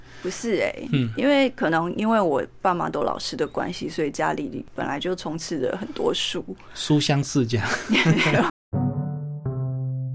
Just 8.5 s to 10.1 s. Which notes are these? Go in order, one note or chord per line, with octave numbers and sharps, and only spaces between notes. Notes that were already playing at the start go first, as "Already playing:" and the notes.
G#2 C#3 F#3 B3
D3
C3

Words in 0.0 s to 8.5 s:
不是哎、嗯因为可能因为我爸妈都老师的关系，所以家里本来就充斥着很多书，书香世家。